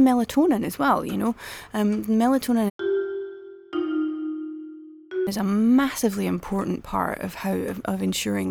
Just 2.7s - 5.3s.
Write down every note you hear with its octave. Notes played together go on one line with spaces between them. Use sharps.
F4 G4
D#4 F4
F#4